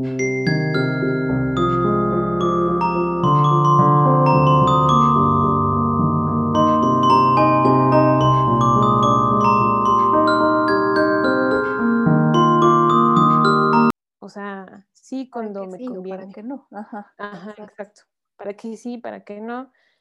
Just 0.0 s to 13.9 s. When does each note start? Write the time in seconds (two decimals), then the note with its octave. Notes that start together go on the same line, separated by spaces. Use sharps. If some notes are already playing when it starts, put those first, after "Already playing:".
Already playing: C3
0.19 G3 C7
0.47 D#3 G#6
0.75 C3 F6
1.02 C3
1.29 C2
1.57 F3 D#6
1.84 G#3
2.12 F3
2.40 F3 D6
2.68 F3
2.81 A#5
2.95 F3
3.23 D3 C6
3.44 D6
3.51 F3
3.65 C6
3.79 D3
4.05 C4
4.26 A#5
4.33 D2
4.47 C6
4.61 D2
4.67 D#6
4.89 A#3 D6
5.16 G2
5.44 G2
5.72 A#3
5.99 D#3
6.27 A#3
6.54 D#4 C6
6.82 C3 C6
7.03 C6
7.10 C3 A#5
7.37 D#4 G#5
7.65 C3 G#5
7.92 D#4 A#5
8.20 C2 C6
8.47 A#2
8.61 D6
8.75 G#3
8.83 D#6
9.03 D4 D6
9.31 G#3
9.41 C6
9.44 A#5
9.59 A#2
9.85 G3 C6
10.13 D#4
10.28 F6
10.40 D#4
10.68 G3 G#6
10.96 D#4 G6
11.24 C4 F6
11.51 G#4 F6
11.79 A#3
12.06 D#3
12.34 F4 C6
12.62 F4 D6
12.90 A#3 D#6
13.17 D#3 D#6
13.44 G3 F6
13.73 A#3 A#5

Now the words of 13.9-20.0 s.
O sea, sí cuando me conviene. para que no. Ajá. Ajá, exacto. Para que sí, para que no.